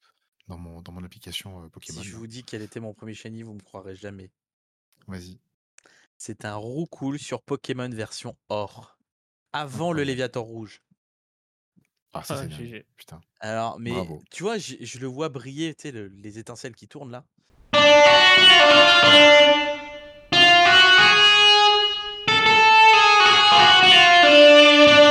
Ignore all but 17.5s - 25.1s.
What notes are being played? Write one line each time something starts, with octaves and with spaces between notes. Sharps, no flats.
D4
F#4
F#4
F4
D4
F4
D4
F4
F#4
G#4
A4
A4
G#4
F#4
G#4
F4
F#4
F#4
F4
D4
D4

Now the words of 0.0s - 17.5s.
dans mon, dans mon application Pokémon. Si je vous dis quel était mon premier shiny, vous me croirez jamais. Vas-y. C'est un Roucoule sur Pokémon version or, avant le Léviator rouge. Ah, ça, c'est Putain. Alors, mais tu vois, je, le vois briller, tu sais, les étincelles qui tournent là.